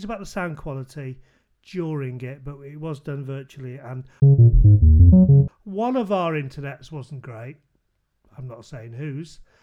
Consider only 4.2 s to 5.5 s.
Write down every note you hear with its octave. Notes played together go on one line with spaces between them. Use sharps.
C#3
A#2
E1
G#2
D#2
F2
F#3
C#3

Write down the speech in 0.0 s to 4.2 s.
about the sound quality during it, but it was done virtually, and